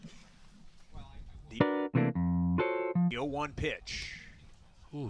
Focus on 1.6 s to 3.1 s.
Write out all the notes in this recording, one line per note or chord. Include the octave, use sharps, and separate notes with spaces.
D4 F#4 A#4 B4 D5
C3 E3 A3 A#3 D4
F2
F4 F#4 A4 C5 C#5
F3